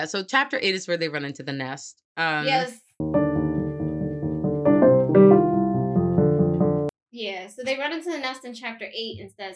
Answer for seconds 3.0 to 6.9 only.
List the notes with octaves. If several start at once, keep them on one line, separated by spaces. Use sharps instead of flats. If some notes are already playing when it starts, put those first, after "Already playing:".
Already playing: D#2
D3 D4 D5
D#2
D3
D#2
D3
D#2
D3
C2 D4 D5
C4 C5
C3
D#3
G3 G4
C2 F4
C2
C3
F2
D3
F2
D3